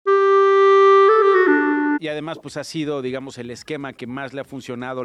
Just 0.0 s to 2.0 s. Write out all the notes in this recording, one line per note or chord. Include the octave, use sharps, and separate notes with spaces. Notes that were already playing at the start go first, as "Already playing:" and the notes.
G4
A4
G4
F#4
D4